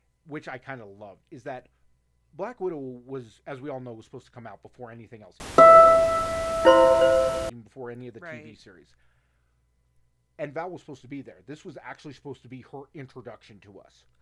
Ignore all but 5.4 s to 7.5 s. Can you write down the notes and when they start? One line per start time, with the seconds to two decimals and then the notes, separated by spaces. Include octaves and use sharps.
5.58 E5
6.65 E4 C5 C6
7.01 C5